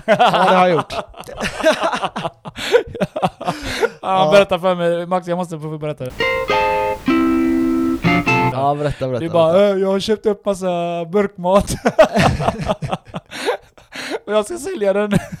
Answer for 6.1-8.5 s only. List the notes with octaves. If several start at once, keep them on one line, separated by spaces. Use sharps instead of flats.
A#4 C5
G#4 C5 D#5 G5 A5
C4 E4
B1 F2 F3 F#3 D4 F5
B1 C3 F4 A4 A5